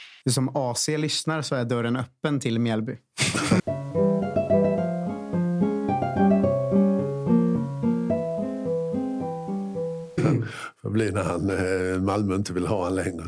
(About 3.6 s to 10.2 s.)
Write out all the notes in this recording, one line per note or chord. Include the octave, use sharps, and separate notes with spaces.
C#3 E5
E3 G3
C#3 F5
E5
E3 G3 E5
E5
F3 F5
G#3 C#4
F3
G#3 C#4
C3 G5
F5
G3 C#4 G5
E5
C3 C#5
G3 C#4
C#3
F3 A#3
C#3
F3 A#3
E3 E5
G#3 C4
E3
G#3 C4
E3 G5
G3 C#4
E3